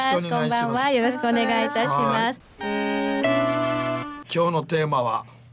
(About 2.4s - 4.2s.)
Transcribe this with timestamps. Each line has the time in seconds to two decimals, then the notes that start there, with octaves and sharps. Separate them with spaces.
2.61 G#3 C#4 G5 A#5
3.24 B2 D4 E4 E5 C6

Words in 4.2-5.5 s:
はい今日のテーマは？